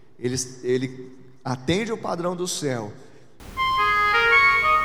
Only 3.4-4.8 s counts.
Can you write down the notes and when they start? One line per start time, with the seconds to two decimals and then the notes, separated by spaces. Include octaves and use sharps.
3.58 C6
3.79 G#4
4.14 A#4
4.31 C#6
4.63 D#5